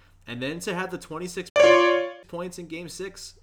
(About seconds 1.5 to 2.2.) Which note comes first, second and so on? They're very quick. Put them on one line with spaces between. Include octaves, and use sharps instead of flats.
D5 C#5 F4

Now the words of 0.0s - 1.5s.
And then to have the 26